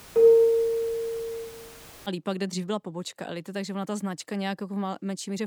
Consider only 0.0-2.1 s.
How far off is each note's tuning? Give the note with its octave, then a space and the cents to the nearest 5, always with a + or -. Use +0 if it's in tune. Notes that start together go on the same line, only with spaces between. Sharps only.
A#4 -30